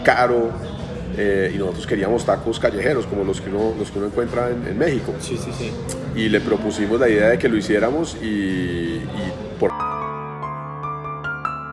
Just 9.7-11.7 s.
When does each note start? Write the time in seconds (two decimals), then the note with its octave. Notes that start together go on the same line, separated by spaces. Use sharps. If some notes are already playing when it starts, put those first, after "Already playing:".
Already playing: D2 A#5 B5 D6
9.80 D#6
9.92 D6
10.02 C#6
10.42 C6
10.83 D6
11.04 D6
11.24 F6
11.45 E6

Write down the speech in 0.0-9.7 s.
caro. eh, y nosotros queríamos tacos callejeros, como los que uno, los que uno encuentra en, en México. Sí, sí, sí. Y le propusimos la idea de que lo hiciéramos y, y por